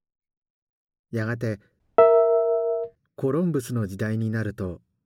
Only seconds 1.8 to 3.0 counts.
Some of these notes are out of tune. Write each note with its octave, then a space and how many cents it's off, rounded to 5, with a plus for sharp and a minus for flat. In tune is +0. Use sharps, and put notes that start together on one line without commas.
A#4 +0 E5 +0